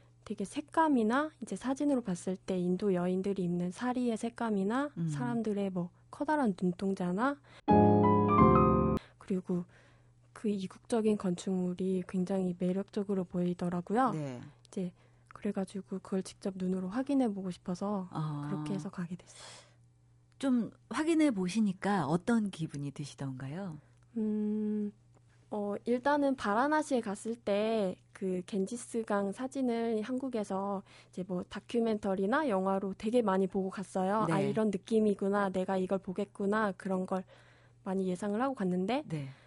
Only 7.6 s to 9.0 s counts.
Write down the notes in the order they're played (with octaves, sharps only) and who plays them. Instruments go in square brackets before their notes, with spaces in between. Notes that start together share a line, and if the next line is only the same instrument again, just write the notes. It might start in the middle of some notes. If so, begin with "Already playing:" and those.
[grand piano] G#2 F3 G#3 D4 G#5
B5
D6
D2 C3 F3 C6
D#6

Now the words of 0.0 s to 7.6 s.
되게 색감이나 이제 사진으로 봤을 때 인도 여인들이 입는 사리의 색감이나 음. 사람들의 뭐 커다란 눈동자나